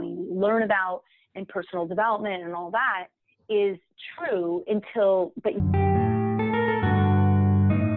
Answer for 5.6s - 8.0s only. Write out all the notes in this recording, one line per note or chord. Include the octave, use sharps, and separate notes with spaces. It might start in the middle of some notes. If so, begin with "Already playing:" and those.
Already playing: F#2 D3
G4
A2
A4
A#4
A4
G2 D3 F#4
A2 D#4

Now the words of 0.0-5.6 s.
we learn about in personal development and all that is true until, but